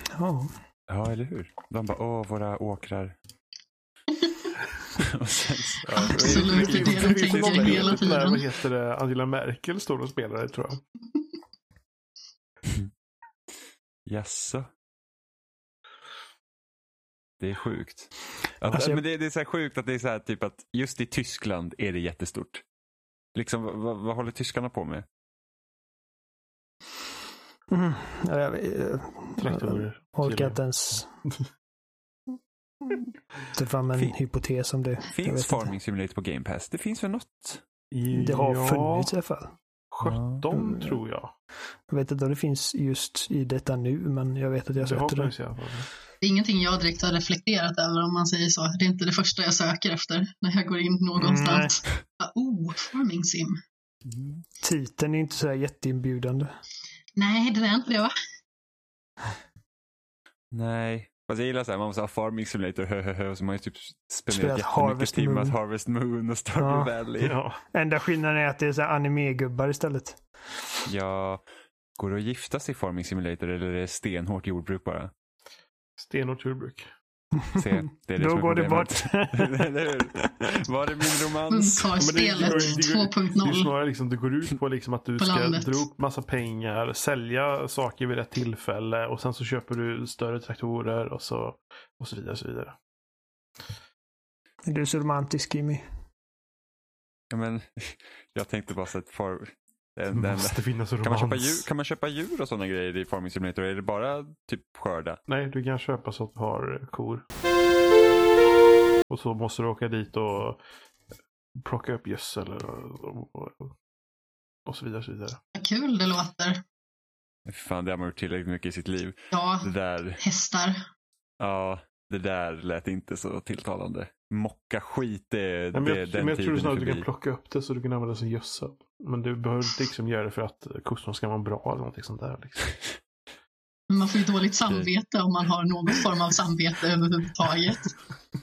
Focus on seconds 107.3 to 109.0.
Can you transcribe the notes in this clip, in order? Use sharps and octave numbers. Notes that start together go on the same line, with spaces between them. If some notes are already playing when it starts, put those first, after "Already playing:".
F4 C5
A4
A#4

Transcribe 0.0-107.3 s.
ja. Ja, eller hur? De bara, åh, våra åkrar. Sen, ja, Absolut, det är det de finns tänker hela där, tiden. Vad heter det? Angela Merkel står och spelar det tror jag. Jaså? Det är sjukt. Att, Alltså, jag- men det, det är så här sjukt att det är så här typ att just i Tyskland är det jättestort. Liksom, vad, vad, håller tyskarna på med? Mm. Ja, Jag, jag, Traktorer. jag orkar inte ens ta fram en Fin- hypotes om det. Jag Finns vet Farming Simulator på Game Pass? Det finns väl något? inte. Det har ja, funnits i alla fall. 17 Ja. tror jag. Jag vet inte om det finns just i detta nu, men jag vet att jag Det sökte det. fall. Det är ingenting jag direkt har reflekterat över om man säger så. Det är inte det första jag söker efter när jag går in någonstans. Bara, Oh, farming sim. Titeln är inte så här jätteinbjudande. Nej, det är inte det va? Nej. Fast jag gillar så här, man måste ha Farming Simulator, hö, hö, hö, och så har man ju typ spenderat Spelat jättemycket timmar att Harvest Moon och Stardew Ja. Valley. Ja. Enda skillnaden är att det är så anime-gubbar istället. Ja, går det att gifta sig i Farming Simulator eller är det stenhårt jordbruk bara? Stenhårt jordbruk. Se, det är det Då är går det bort. Var det min romans? Ungkarlsspelet det är 2.0. snarare liksom, det går ut på liksom att du På ska landet. dra upp massa pengar, sälja saker vid rätt tillfälle och sen så köper du större traktorer och så, och så vidare. Och så vidare. Du är så romantisk, Jimmy. Ja, men, jag tänkte bara så att far, den, den, måste finnas kan, man köpa romans. djur, kan man köpa djur och sådana grejer i Farming Simulator? Är det bara typ skörda? Nej, du kan köpa så att du har kor.